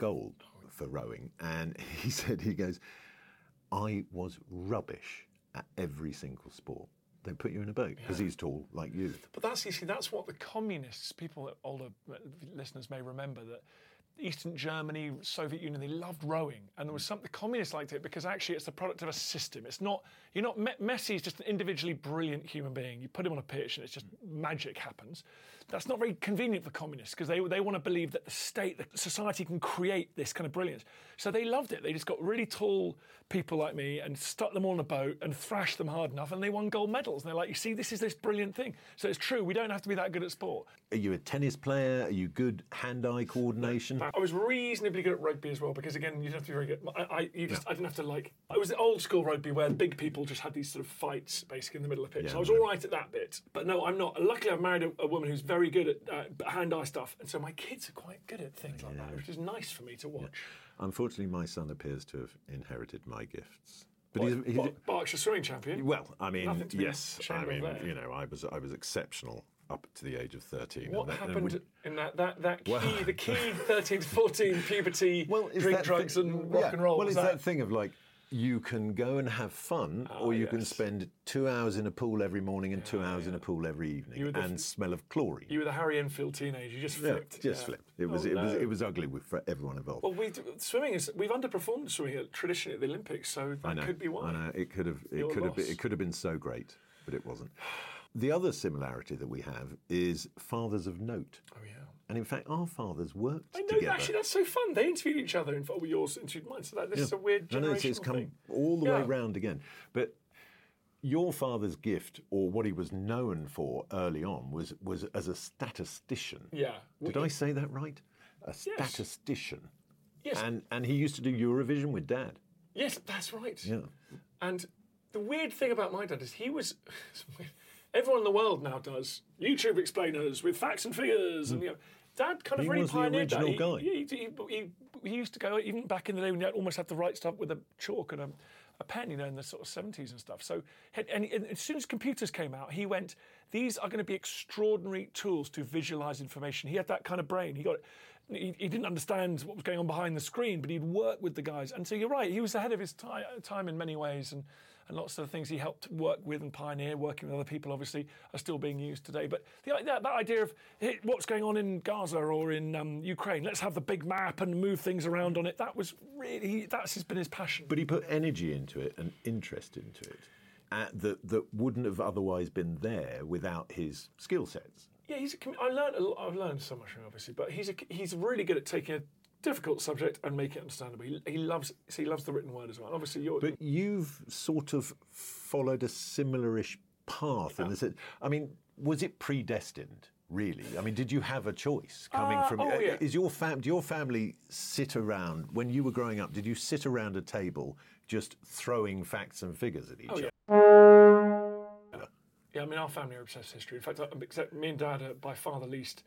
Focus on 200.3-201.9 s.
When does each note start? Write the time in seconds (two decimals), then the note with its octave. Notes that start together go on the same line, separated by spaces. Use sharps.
200.51 G#3